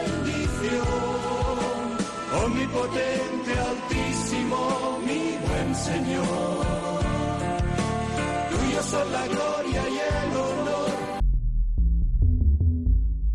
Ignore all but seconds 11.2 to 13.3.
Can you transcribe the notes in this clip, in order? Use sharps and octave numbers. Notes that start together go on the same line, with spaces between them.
F1
D#1
A1
D#1
E2
C#2
E2
G#1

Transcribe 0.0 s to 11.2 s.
Omnipotente, altísimo, mi buen Señor. Tuyo son la gloria y el honor